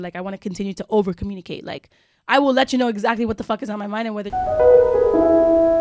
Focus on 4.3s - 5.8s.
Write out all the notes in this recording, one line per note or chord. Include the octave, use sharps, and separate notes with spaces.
F#5
D#5
B4
A#4
G#4
E4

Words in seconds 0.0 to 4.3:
Like I want to continue to over communicate. Like I will let you know exactly what the fuck is on my mind and whether